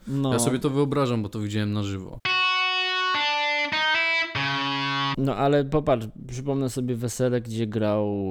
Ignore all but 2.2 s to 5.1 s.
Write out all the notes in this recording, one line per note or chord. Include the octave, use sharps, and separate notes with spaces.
F#4
D4
D#4
E4
C#3